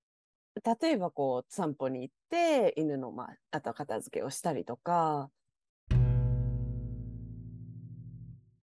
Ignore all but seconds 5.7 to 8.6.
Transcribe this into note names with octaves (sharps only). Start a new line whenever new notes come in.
A1 B2